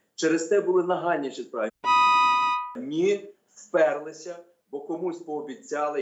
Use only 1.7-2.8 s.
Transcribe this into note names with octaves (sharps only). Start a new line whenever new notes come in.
B5 D#6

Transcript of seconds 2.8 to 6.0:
Ні, вперлися, бо комусь пообіцяли.